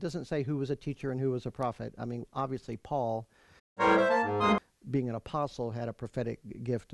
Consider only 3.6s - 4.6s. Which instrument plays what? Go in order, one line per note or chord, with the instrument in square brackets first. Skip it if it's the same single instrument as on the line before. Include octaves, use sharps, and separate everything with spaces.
[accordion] A2 G3 B3 A#4 C5 C#5
C5 E5
A#3 A5
G#2
D2 G2 G#3 A#3 C6 D#6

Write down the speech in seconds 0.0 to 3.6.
doesn't say who was a teacher and who was a prophet. I mean, obviously, Paul